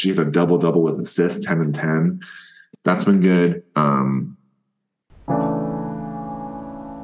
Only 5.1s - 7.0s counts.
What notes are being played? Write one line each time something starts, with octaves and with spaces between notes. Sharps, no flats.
C#3 E3 A3 D4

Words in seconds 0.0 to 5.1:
She had a double double with assists 10 and 10 that's been good. Um,